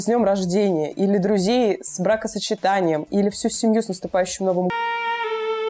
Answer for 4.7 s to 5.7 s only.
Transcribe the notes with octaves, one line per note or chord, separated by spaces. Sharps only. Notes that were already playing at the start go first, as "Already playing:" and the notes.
Already playing: A#4
A4